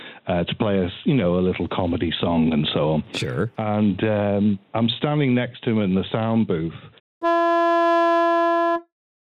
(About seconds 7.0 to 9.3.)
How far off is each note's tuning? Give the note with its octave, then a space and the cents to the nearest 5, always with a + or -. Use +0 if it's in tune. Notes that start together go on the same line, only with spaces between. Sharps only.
E4 +45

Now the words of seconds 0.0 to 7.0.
Uh, to play us, you know, a little comedy song and so on. Sure. And um, I'm standing next to him in the sound booth,